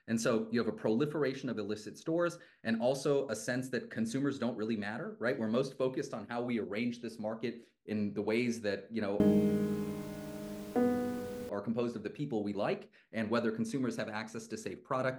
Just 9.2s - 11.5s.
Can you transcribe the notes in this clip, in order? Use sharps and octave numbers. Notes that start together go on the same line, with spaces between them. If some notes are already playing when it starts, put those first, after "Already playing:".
Already playing: G2 D#3 G#3
B3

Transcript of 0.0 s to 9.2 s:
And so you have a proliferation of illicit stores and also a sense that consumers don't really matter, right? We're most focused on how we arrange this market in the ways that you know